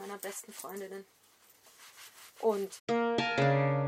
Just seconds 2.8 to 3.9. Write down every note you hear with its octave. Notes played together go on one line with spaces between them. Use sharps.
A#3
A#4 G#5 A5
C#3 D4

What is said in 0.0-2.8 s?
meiner besten Freundinnen. Und